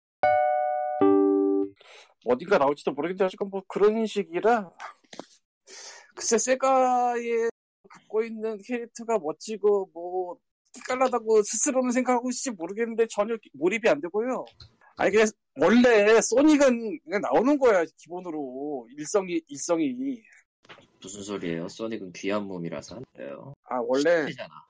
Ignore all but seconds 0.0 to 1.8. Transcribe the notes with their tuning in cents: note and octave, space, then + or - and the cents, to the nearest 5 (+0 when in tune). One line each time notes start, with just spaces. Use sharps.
D5 +40 F#5 -5
D4 +0 G4 +0